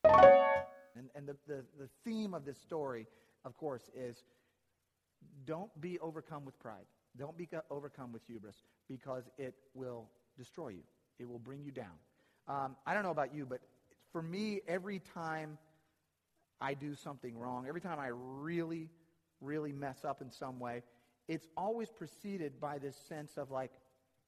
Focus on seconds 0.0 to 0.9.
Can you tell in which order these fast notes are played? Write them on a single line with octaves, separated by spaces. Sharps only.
D#5 A5 C#6 F#5 C#5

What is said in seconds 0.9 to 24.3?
And, and the, the, the theme of this story, of course, is don't be overcome with pride. Don't be overcome with hubris because it will destroy you. It will bring you down. Um, I don't know about you, but for me, every time I do something wrong, every time I really really mess up in some way, it's always preceded by this sense of like,